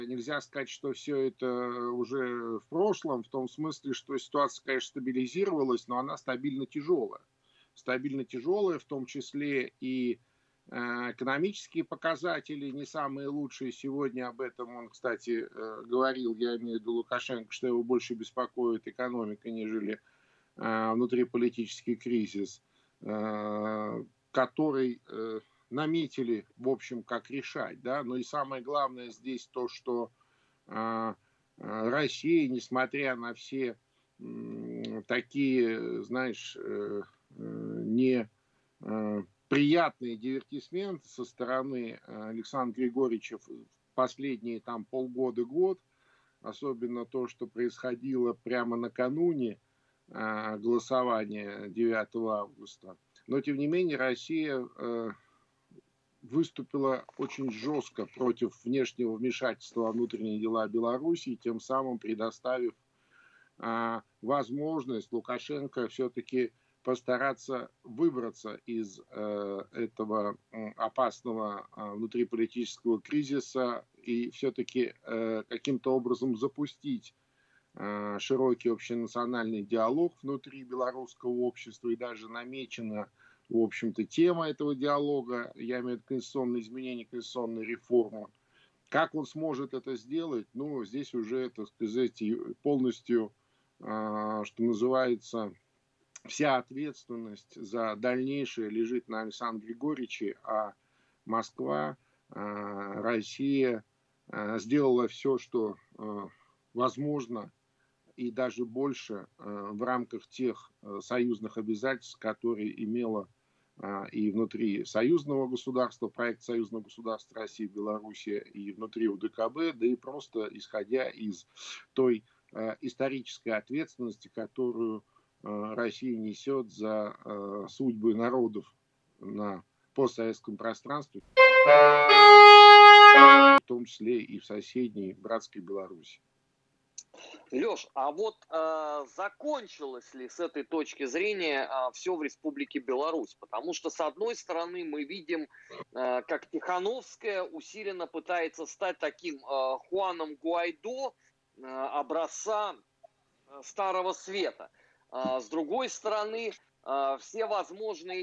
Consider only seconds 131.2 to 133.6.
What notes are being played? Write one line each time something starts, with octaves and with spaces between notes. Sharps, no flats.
C5
D3
G#4
C#4